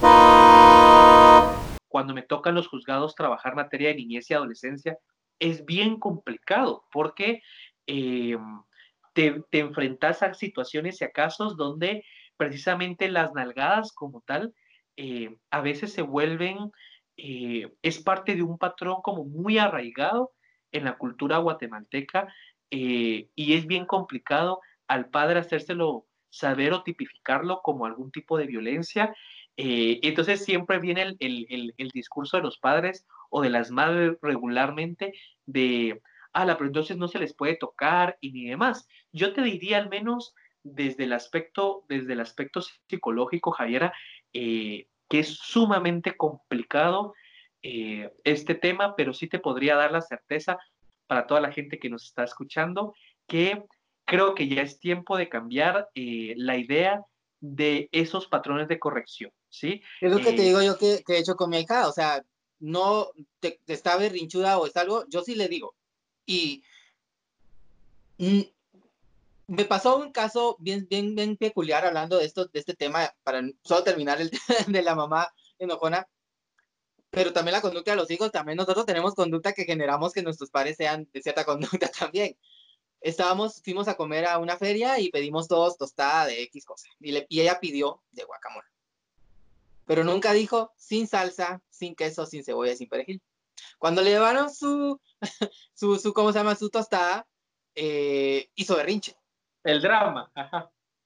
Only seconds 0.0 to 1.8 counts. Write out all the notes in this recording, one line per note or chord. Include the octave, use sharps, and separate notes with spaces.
A#3 D#4 F4 B4 D#5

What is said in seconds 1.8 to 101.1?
cuando me tocan los juzgados trabajar materia de niñez y adolescencia, es bien complicado porque te, te enfrentas a situaciones y a casos donde precisamente las nalgadas como tal eh, a veces se vuelven, eh, es parte de un patrón como muy arraigado en la cultura guatemalteca eh, y es bien complicado al padre hacérselo saber o tipificarlo como algún tipo de violencia. Entonces siempre viene el, el, el, discurso de los padres o de las madres regularmente de, ah, pero entonces no se les puede tocar y ni demás. Yo te diría al menos desde el aspecto, desde el aspecto psicológico, Javiera, eh, que es sumamente complicado eh, este tema, pero sí te podría dar la certeza para toda la gente que nos está escuchando que creo que ya es tiempo de cambiar eh, la idea de esos patrones de corrección, ¿sí? Es lo que te digo yo que, he hecho con mi hija, o sea, no te, te está berrinchuda o es algo, yo sí le digo. Y me pasó un caso bien, bien, bien peculiar hablando de esto, de este tema, para solo terminar el de la mamá enojona, pero también la conducta de los hijos, también nosotros tenemos conducta que generamos que nuestros padres sean de cierta conducta también. Estábamos, fuimos a comer a una feria y pedimos todos tostada de X cosa, y, le, y ella pidió de guacamole. Pero nunca dijo sin salsa, sin queso, sin cebolla, sin perejil. Cuando le llevaron su, su, su ¿cómo se llama? Su tostada, eh, hizo berrinche el drama, ajá.